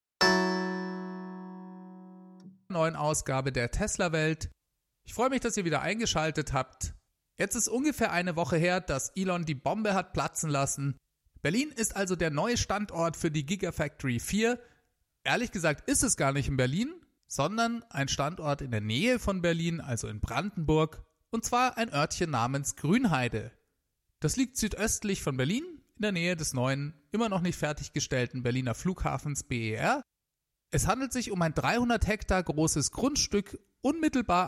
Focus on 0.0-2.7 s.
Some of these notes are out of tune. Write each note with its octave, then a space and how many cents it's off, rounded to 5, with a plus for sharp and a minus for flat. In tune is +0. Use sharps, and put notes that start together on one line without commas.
F#3 +0 E4 +0 A4 +0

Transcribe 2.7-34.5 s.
neuen Ausgabe der Tesla Welt. Ich freue mich, dass ihr wieder eingeschaltet habt. Jetzt ist ungefähr eine Woche her, dass Elon die Bombe hat platzen lassen. Berlin ist also der neue Standort für die Gigafactory 4. Ehrlich gesagt ist es gar nicht in Berlin, sondern ein Standort in der Nähe von Berlin, also in Brandenburg, und zwar ein Örtchen namens Grünheide. Das liegt südöstlich von Berlin, in der Nähe des neuen, immer noch nicht fertiggestellten Berliner Flughafens BER. Es handelt sich um ein 300 Hektar großes Grundstück unmittelbar